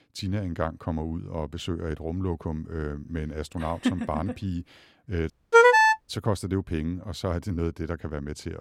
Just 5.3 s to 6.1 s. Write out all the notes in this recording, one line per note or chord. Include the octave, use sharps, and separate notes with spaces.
A#4
B4
A5